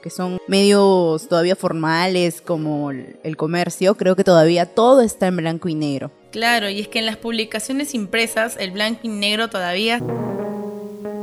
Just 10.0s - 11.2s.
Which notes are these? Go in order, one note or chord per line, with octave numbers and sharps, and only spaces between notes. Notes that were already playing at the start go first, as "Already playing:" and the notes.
Already playing: B2 D#3 E3
A#3
G#3
G3
G#3
G#3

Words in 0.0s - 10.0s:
que son medios todavía formales como el comercio, creo que todavía todo está en blanco y negro. Claro, y es que en las publicaciones impresas el blanco y negro todavía